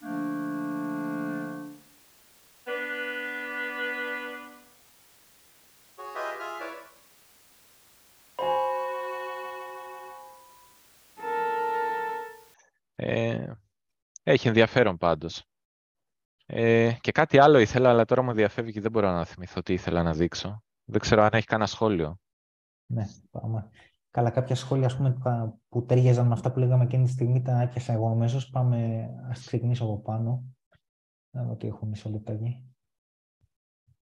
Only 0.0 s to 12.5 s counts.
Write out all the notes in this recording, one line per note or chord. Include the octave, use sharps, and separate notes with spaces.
D3 F3 A3 A#3 D4
B3 D4 B4
F#4 G#4 C#5
F4 G4 G#4 B4 D#5 E5
F4 G#4 E5 F6
E4 B4 C#5 D5
F#4 C5 G#5 B5
A4 A#4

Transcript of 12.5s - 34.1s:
Ε, έχει ενδιαφέρον πάντως. Ε, και κάτι άλλο ήθελα, αλλά τώρα μου διαφεύγει και δεν μπορώ να θυμηθώ τι ήθελα να δείξω. Δεν ξέρω αν έχει κανένα σχόλιο. Ναι, πάμε. Καλά, κάποια σχόλια ας πούμε, που ταιριάζαν με αυτά που λέγαμε εκείνη τη στιγμή τα άκιασα εγώ αμέσως. Πάμε, ας ξεκινήσω από πάνω. Να δω τι έχω μισό λεπτάκι.